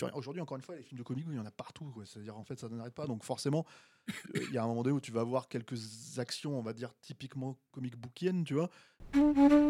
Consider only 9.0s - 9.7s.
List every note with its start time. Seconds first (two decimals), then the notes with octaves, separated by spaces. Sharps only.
9.14 C#4
9.21 D4
9.35 C#4
9.49 D4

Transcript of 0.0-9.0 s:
tu... aujourd'hui, encore une fois, les films de comics, il y en a partout. C'est-à-dire, en fait, ça n'arrête pas. Donc, forcément, euh, il y a un moment donné où tu vas avoir quelques actions, on va dire, typiquement comic bookiennes, tu vois,